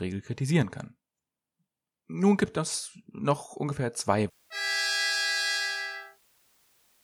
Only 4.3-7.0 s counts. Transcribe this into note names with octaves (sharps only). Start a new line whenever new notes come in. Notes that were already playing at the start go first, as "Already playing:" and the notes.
G4 E5 G#5